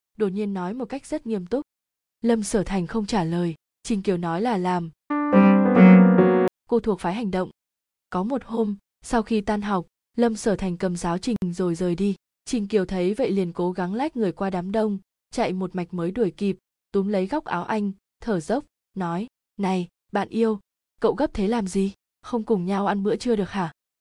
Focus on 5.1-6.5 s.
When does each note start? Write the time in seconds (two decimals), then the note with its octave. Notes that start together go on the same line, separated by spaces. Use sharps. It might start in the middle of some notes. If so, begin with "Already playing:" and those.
Already playing: D4
5.33 G3 C4
5.65 B3
5.76 F#3 A#3
6.18 F#3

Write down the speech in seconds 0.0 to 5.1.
đột nhiên nói một cách rất nghiêm túc lâm sở thành không trả lời trình kiều nói là làm